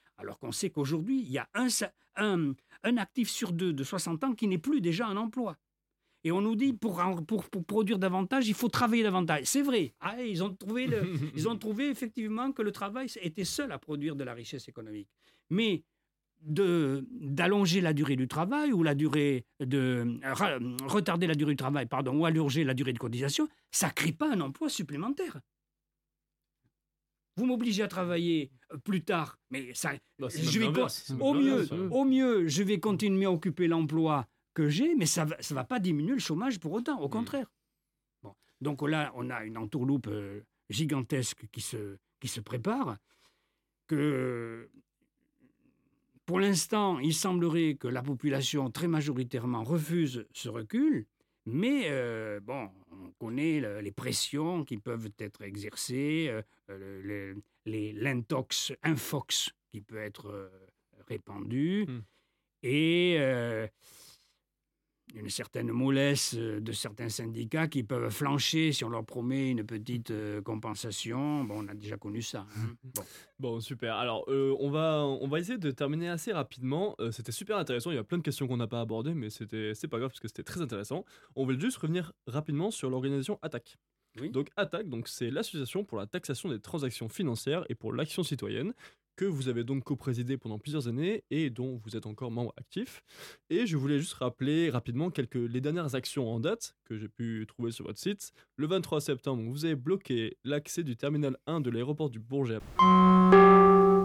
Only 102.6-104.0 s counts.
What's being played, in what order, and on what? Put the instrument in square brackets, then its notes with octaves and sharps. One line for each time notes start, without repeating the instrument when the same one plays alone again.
[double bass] F#3 [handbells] C6
[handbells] G4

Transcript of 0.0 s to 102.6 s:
alors qu'on sait qu'aujourd'hui, il y a un, un, un actif sur deux de 60 ans qui n'est plus déjà en emploi. Et on nous dit, pour, en- pour, pour produire davantage, il faut travailler davantage. C'est vrai. Ah, ils, ont trouvé le- ils ont trouvé effectivement que le travail était seul à produire de la richesse économique. Mais d'allonger la durée du travail ou la durée de retarder la durée du travail pardon ou allonger la durée de cotisation ça crée pas un emploi supplémentaire vous m'obligez à travailler euh, plus tard mais ça Bah, je vais au mieux l'inverse, ouais. au mieux je vais continuer à occuper l'emploi que j'ai mais ça ça va pas diminuer le chômage pour autant au contraire bon donc là on a une entourloupe euh, gigantesque qui se qui se prépare que pour l'instant, il semblerait que la population très majoritairement refuse ce recul, mais euh, bon, on connaît le- les pressions qui peuvent être exercées, euh, euh, le- l'intox, infox qui peut être euh, répandu, Hmm. et une certaine mollesse euh, de certains syndicats qui peuvent flancher si on leur promet une petite euh, compensation. Bon, on a déjà connu ça. hein. Bon. Bon, super. Alors, euh, on, va, on va essayer de terminer assez rapidement. Euh, c'était super intéressant. Il y a plein de questions qu'on n'a pas abordées, mais c'était, c'est pas grave parce que c'était très intéressant. On veut juste revenir rapidement sur l'organisation ATTAC. Oui. Donc, ATTAC, donc, c'est l'Association pour la taxation des transactions financières et pour l'action citoyenne, que vous avez donc co-présidé pendant plusieurs années et dont vous êtes encore membre actif. Et je voulais juste rappeler rapidement quelques, les dernières actions en date que j'ai pu trouver sur votre site. Le 23 septembre, vous avez bloqué l'accès du terminal 1 de l'aéroport du Bourget à